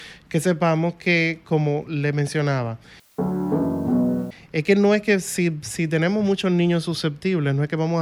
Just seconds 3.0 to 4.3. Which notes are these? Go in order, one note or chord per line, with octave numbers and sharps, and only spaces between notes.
D2 D3 F#3 A3
F#1 F#2 E3 A3
E1 E2 B2 F#3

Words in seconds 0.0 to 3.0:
que sepamos que, como le mencionaba,